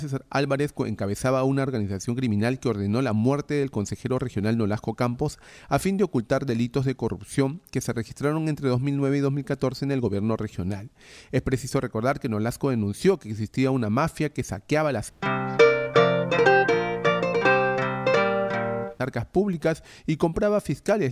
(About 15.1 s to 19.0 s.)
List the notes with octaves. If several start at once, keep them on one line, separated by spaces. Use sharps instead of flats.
C3 G3
C3 G3 A#4 D5
C3 F3 A#4 D5
C3 F3 C5
A#4
G4 C5
A#2 F3 F4 A#4
A#2 F3 A#4 D5
C5
A#4
C3 G3 G4 C5
C3 G3
C5
A#2 G3 A#4 D5
A#2 G3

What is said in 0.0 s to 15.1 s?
César Álvarez encabezaba una organización criminal que ordenó la muerte del consejero regional Nolasco Campos a fin de ocultar delitos de corrupción que se registraron entre 2009 y 2014 en el gobierno regional. Es preciso recordar que Nolasco denunció que existía una mafia que saqueaba las